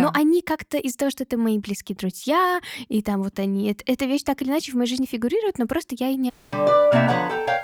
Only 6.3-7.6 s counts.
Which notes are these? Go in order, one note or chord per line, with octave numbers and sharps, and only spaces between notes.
D3 G3
B4 D5
C3 A#3 B3 D#4 E5
D3 F3 B4 C#5 F#5 A#5
A4 G5 A#5
A#4 C#5 F5 G5